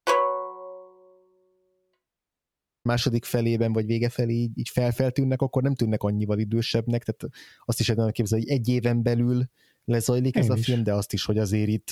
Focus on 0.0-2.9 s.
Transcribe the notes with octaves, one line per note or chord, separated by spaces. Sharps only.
F#3 B4 C#5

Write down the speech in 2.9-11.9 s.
második felében vagy vége felé így, így felfeltűnnek, akkor nem tűnnek annyival idősebbnek, tehát azt is el képzelni, hogy egy éven belül lezajlik Én ez is. a film, de azt is, hogy azért, itt,